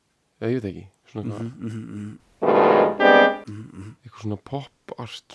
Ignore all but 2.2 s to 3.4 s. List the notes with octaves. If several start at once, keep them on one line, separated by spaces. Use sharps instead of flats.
G2 B2 D#3 F3 G#3 A3
G3 G#3 B3 C4 D4 G4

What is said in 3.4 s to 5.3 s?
eitthvað, eitthvað svona pop art